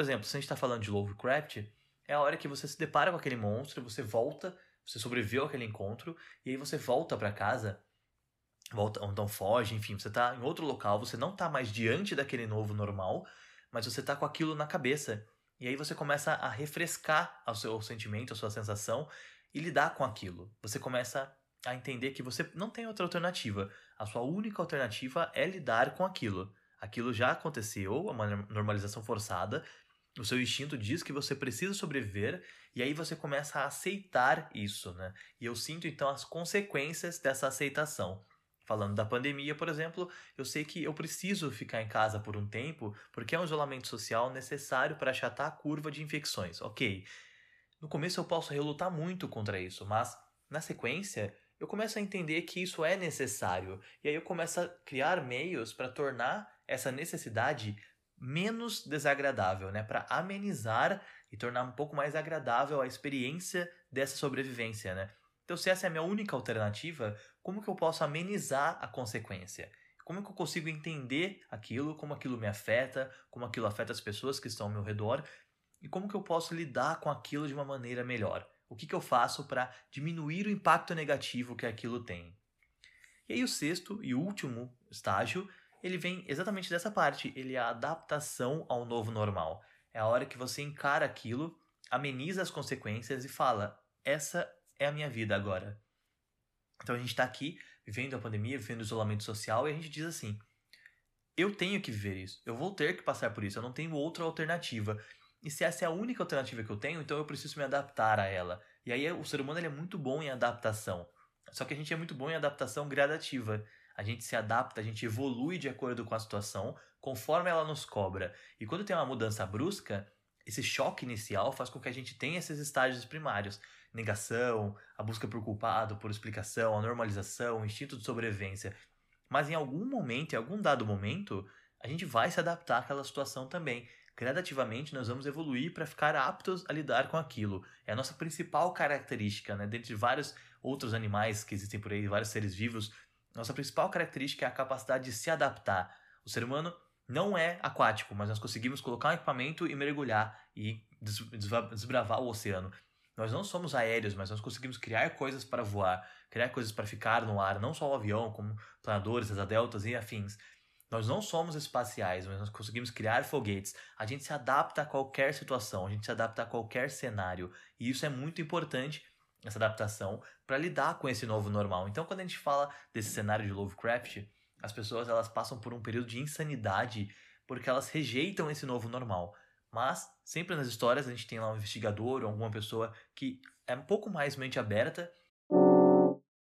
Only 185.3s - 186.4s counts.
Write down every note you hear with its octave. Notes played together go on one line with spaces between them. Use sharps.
C#3 F#3 C4 D4